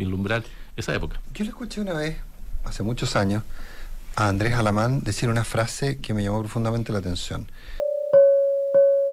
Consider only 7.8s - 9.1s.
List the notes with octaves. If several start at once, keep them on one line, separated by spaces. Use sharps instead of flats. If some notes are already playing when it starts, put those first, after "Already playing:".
Already playing: C#5 D5
C#5
C#5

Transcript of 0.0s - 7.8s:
vislumbrar esa época. Yo le escuché una vez, hace muchos años, a Andrés Alamán decir una frase que me llamó profundamente la atención.